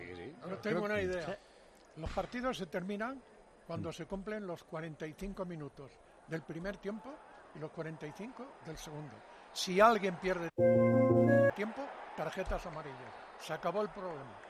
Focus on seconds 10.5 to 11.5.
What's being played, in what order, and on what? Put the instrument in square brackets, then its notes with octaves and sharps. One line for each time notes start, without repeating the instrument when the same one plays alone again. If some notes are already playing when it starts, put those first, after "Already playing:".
[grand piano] A#2 [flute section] C5
[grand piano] A#2
C4
[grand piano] A#2 [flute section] C5
[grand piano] D4 [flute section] C#5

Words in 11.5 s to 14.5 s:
tiempo, tarjetas amarillas. Se acabó el problema.